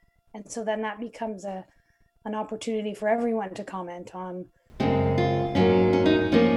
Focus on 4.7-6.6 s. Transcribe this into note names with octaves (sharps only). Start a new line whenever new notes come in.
F#2 C#3 G#3 C4
F4
G#2 F#3 A#3 C#4
C#4
D#4
F3 A#3 C#4